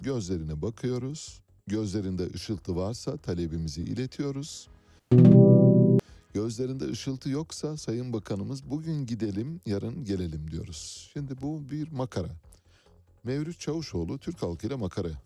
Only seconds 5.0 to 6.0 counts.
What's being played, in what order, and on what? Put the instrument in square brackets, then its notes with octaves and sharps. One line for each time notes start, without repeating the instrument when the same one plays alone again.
[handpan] B2
E3
G3
C3